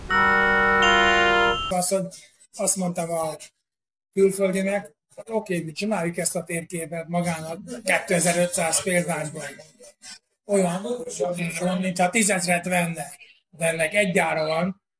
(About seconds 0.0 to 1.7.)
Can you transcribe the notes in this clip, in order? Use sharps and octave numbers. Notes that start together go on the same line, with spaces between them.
G3 F#4 A#4 E6
F4 F7 G7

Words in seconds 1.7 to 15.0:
az, hogy azt mondtam a külföldinek, Hát oké, okay, mi csináljuk ezt a térképet magának 2500 példányban. Olyan, mintha tízezret venne. De ennek egy ára van,